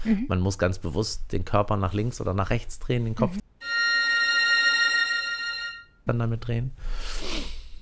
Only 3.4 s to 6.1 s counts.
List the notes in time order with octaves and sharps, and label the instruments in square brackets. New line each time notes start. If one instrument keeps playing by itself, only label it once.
[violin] F6 A#6